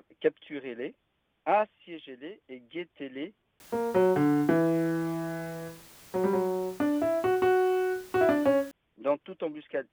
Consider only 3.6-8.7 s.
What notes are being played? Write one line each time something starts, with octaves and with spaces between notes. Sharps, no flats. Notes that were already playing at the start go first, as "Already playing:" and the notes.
A#3
F#3
D3
E3
F#3
G3
F#3
D4
E4
F#4
F#4
F#4
E4
D4
C#4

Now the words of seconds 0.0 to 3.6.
capturez-les, assiégez-les et guettez-les